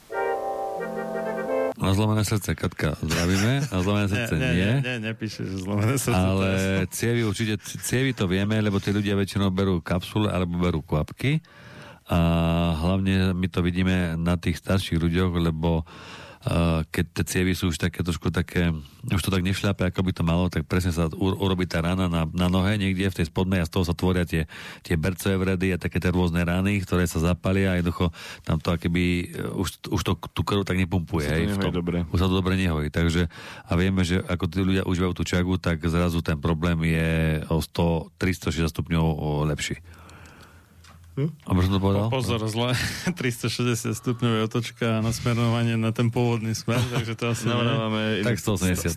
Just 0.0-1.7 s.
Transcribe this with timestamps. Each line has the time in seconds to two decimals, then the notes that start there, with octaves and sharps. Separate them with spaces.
0.10 A2 G3 C4 G4 A#4
0.79 E2 C3 F3 A3 G4 A#4
0.95 G4 A#4
1.12 G4 A#4
1.24 A4 C5
1.35 G4 A#4
1.46 A#2 A3 C4 A4 C5